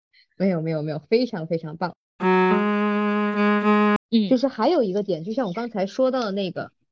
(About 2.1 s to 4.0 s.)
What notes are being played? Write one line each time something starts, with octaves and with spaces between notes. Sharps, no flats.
F#3
G#3
G#3
G#3